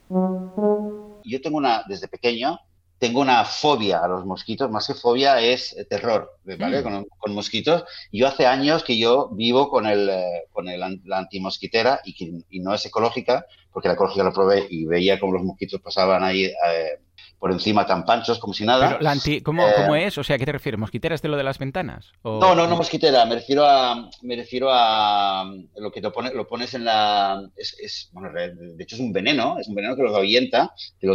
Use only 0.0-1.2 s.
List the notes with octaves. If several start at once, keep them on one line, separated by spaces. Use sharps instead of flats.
F#3
G#3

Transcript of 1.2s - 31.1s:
Yo tengo una, desde pequeño, tengo una fobia a los mosquitos, más que fobia es terror, ¿vale? Mm. Con, mosquitos. Yo hace años que yo vivo con, el, eh, con el, la antimosquitera y, que, y no es ecológica, porque la ecológica lo probé y veía cómo los mosquitos pasaban ahí eh, por encima tan panchos como si nada. Pero la anti, ¿cómo, eh, ¿cómo, es? O sea, ¿a qué te refieres? ¿Mosquiteras de lo de las ventanas? No, no, no mosquitera. Me refiero a, me refiero a lo que te pone, lo pones en la... Es, bueno, de hecho es un veneno, es un veneno que lo ahuyenta, que lo